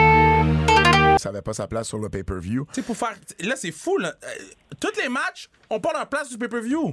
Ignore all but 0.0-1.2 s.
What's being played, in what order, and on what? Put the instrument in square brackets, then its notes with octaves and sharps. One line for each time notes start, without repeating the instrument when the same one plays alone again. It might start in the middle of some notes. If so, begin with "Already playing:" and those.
Already playing: [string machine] D#2 D#3 A#3 [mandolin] A4
[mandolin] A4
G4
F4
G4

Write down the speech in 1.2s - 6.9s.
Ça avait pas sa place sur le pay-per-view. Tu pour faire. Là, c'est fou, là. Euh, tous les matchs, on part leur place du pay-per-view.